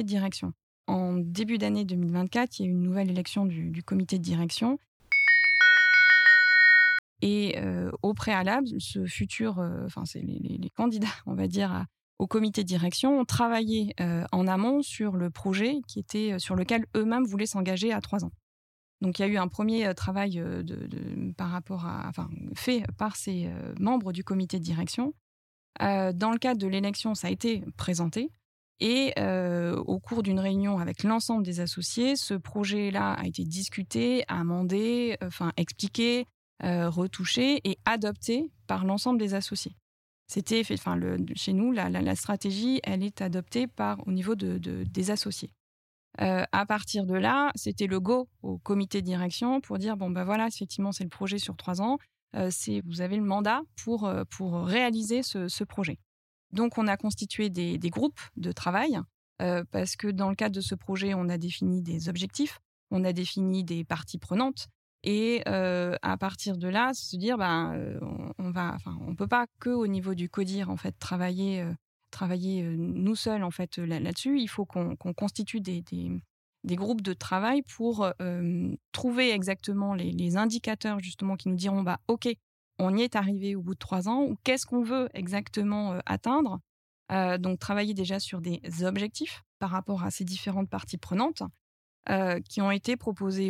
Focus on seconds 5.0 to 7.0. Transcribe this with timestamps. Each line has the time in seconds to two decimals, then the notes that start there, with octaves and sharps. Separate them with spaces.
5.12 C#7
5.28 A#6
5.44 C#7
5.61 F#6
5.77 A#6
5.94 C#7
6.10 A#6
6.26 A#6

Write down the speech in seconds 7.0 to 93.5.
et euh, au préalable, ce futur, enfin c'est les, les, les, candidats, on va dire, à, au comité de direction ont travaillé euh, en amont sur le projet qui était euh, sur lequel eux-mêmes voulaient s'engager à trois ans. Donc il y a eu un premier euh, travail de, de, par rapport à, enfin, fait par ces membres du comité de direction. dans le cadre de l'élection, ça a été présenté. Et au cours d'une réunion avec l'ensemble des associés, ce projet-là a été discuté, amendé, enfin expliqué, retouché et adopté par l'ensemble des associés. C'était, enfin, le, chez nous, la, la, la, stratégie, elle est adoptée par au niveau de, de des associés. Euh, à partir de là, c'était le go au comité de direction pour dire bon ben voilà, effectivement, c'est le projet sur trois ans. Euh, c'est vous avez le mandat pour euh, pour réaliser ce, ce projet. Donc, on a constitué des, des groupes de travail euh, parce que dans le cadre de ce projet, on a défini des objectifs, on a défini des parties prenantes, et euh, à partir de là, se dire, euh, on, on, va, enfin, on peut pas que au niveau du codir en fait travailler, euh, travailler euh, nous seuls en fait là-dessus. Il faut qu'on constitue des, des, des, groupes de travail pour trouver exactement les, les, indicateurs justement qui nous diront, bah, ok, on y est arrivé au bout de trois ans, ou qu'est-ce qu'on veut exactement atteindre. donc travailler déjà sur des objectifs par rapport à ces différentes parties prenantes euh, qui ont été proposés